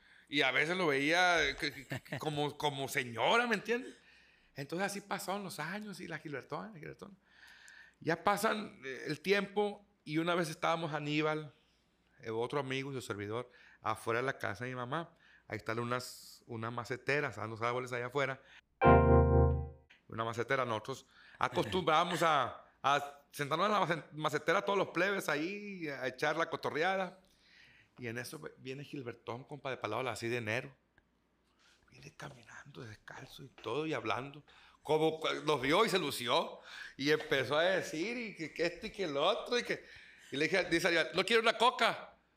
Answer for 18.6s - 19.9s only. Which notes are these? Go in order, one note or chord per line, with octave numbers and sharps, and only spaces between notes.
D#2 C3 F4 A#4 C5 G5